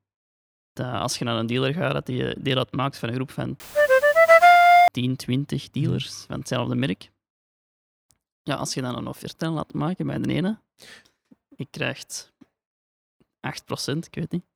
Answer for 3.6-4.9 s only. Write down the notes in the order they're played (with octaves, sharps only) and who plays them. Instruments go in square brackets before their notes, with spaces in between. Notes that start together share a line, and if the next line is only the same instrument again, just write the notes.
[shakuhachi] D5
C5
D5
E5
E5
F5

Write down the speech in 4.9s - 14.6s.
10, 20 dealers van hetzelfde merk. Ja, als je dan een offerte laat maken bij de ene, je krijgt 8%, ik weet niet.